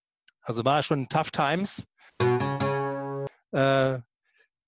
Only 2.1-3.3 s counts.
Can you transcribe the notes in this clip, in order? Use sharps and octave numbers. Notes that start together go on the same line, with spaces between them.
B2
C#3
C#3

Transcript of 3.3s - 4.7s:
Äh,